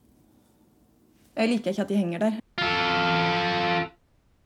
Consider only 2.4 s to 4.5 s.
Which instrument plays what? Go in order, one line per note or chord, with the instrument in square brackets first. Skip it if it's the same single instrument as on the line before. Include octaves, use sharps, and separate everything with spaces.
[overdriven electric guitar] F4 A4